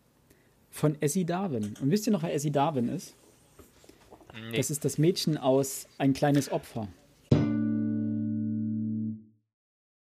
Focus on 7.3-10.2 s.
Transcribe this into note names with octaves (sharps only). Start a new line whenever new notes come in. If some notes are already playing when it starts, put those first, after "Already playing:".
A2 C4 D4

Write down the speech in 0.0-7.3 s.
von Essie Darwin. Und wisst ihr noch, wer Essie Darwin ist? Nee. Das ist das Mädchen aus Ein kleines Opfer.